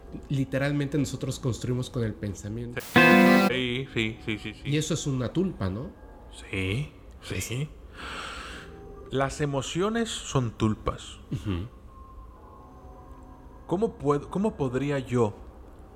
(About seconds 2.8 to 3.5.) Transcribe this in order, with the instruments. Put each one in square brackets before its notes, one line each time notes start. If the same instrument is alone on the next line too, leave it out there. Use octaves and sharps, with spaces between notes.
[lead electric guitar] E3 [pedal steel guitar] B3 F4 C5
[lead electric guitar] G3
G3